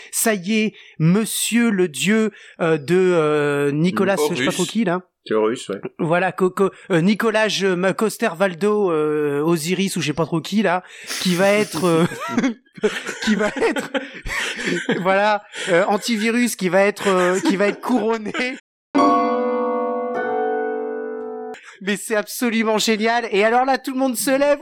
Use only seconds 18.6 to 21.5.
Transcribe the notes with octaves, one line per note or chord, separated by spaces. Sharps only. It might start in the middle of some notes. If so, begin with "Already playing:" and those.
A#3 B3 D4 C#6
A4 F#5 G5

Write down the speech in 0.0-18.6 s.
Ça y est, Monsieur le Dieu euh, de euh, Nicolas, je sais pas trop qui là. Voilà, euh, Nicolas euh, Coster Valdo euh, Osiris ou je sais pas trop qui là, qui va être, euh, qui va être, voilà, euh, antivirus, qui va être, qui va être couronné.